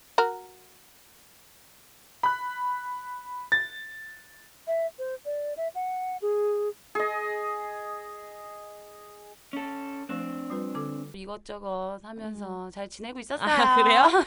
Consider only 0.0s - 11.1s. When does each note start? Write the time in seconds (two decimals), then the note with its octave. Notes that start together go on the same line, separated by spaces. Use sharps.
0.18 F#4 A#4
2.23 B5 F#6
3.52 A6
4.67 E5
4.99 C5
5.25 D5
5.57 E5
5.75 F#5
6.22 G#4
6.95 G#4 D#5
9.53 C#4 A4
10.09 F3 A3 C4 D4
10.50 G3 F4 B4
10.75 D3 A4 D6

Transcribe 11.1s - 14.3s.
이것저것 하면서 잘 지내고 있었어요. 아, 그래요?